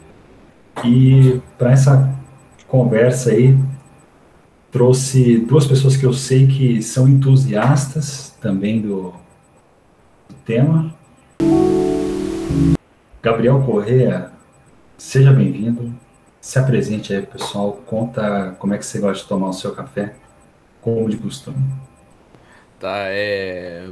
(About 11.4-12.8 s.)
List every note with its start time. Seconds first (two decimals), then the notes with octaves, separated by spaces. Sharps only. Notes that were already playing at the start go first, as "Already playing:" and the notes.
Already playing: D3 G3 D4 E4 A4 E5
11.52 F#4
12.50 D2 C#3 E3